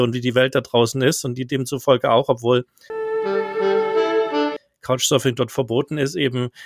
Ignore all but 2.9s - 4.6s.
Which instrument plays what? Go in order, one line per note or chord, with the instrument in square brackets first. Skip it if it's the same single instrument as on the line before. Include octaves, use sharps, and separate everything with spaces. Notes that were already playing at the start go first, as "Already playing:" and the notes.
Already playing: [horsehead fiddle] A4
[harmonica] G3
G3
E4
D4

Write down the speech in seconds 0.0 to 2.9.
und wie die Welt da draußen ist und die demzufolge auch, obwohl